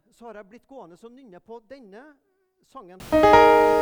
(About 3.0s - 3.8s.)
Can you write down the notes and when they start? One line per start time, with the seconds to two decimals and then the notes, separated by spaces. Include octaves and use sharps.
3.12 D#4
3.23 G#4
3.33 A#4